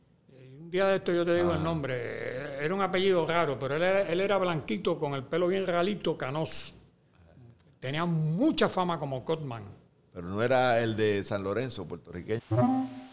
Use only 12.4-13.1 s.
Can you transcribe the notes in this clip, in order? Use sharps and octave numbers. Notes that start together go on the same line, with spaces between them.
A2
B2
B3
C4